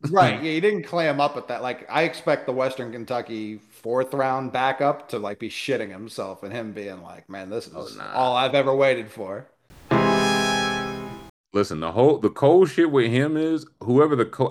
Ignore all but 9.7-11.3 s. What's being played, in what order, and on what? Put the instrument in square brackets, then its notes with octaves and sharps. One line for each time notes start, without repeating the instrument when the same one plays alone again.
[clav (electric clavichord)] C3 [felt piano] E3 G#3 C6 [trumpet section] G4 A4 G#5